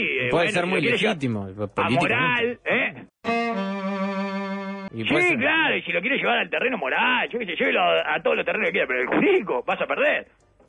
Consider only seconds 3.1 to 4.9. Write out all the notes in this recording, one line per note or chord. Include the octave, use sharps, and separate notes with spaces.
A#3
G3